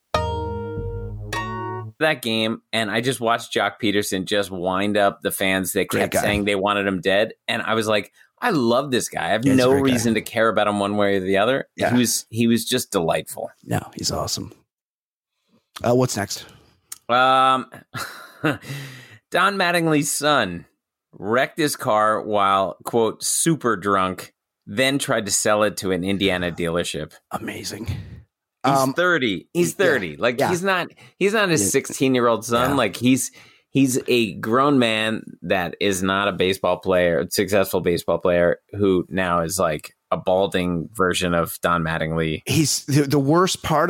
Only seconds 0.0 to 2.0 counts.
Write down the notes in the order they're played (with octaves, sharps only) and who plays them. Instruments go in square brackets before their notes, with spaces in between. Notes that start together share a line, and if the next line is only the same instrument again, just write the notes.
[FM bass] E2 [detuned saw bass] G#2 [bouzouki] A#4 [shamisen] D#5
[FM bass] F#1
[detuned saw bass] A2 [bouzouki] F#4 A#5